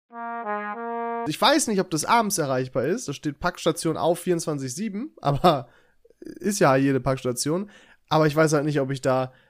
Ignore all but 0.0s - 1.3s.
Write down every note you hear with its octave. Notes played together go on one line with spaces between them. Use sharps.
A#3
G#3
A#3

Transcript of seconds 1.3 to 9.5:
Ich weiß nicht, ob das abends erreichbar ist. Da steht Packstation auf 24-7, aber ist ja jede Packstation. Aber ich weiß halt nicht, ob ich da